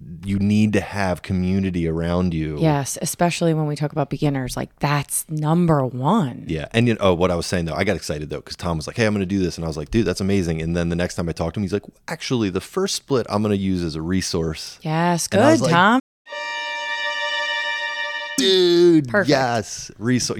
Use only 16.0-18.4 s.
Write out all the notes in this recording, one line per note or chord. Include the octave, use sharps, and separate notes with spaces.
D5 A#5